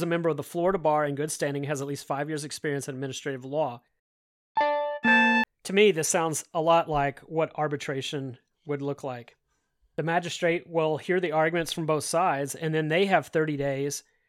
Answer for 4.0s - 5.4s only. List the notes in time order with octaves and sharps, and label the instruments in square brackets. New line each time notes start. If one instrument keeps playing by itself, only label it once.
[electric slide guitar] D5 A5
[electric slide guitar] A#3 C5 [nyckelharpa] A5